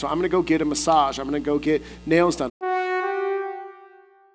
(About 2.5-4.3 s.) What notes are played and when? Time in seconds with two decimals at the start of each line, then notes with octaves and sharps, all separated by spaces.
2.62 F#4
3.02 G4